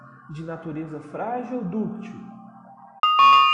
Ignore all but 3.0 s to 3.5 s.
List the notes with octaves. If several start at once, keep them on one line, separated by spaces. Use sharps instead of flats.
D#6
C#6
D#6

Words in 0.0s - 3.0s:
de natureza frágil ou dúctil,